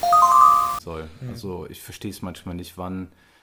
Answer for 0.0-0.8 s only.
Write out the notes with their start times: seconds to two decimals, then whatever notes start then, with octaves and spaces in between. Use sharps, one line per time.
0.03 F5
0.13 D#6
0.22 C6
0.32 D6
0.41 D#6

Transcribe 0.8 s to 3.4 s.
soll. Mhm. Also ich verstehe es manchmal nicht, wann